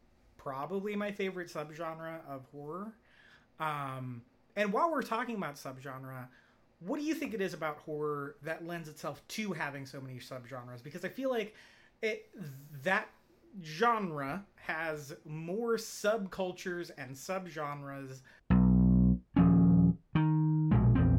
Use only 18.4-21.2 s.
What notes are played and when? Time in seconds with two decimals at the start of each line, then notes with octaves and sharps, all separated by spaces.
18.50 B1
19.36 D#1 F3 C#4
20.15 D#3
20.71 A#1 B2 G#3
20.95 A#1 E2 C4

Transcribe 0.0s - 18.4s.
probably my favorite subgenre of horror. Um, and while we're talking about subgenre, what do you think it is about horror that lends itself to having so many subgenres? Because I feel like it that genre has more subcultures and subgenres